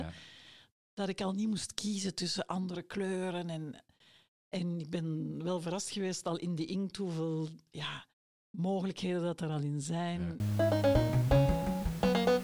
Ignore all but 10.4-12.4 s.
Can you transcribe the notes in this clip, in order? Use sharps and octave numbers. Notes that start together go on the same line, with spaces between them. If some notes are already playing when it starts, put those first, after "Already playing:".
Already playing: G#2
E4
D#4
C#4
A#2 D#4
B2
C#3 C#4
E3
F#3
E3
F#3 B3
A#3
B3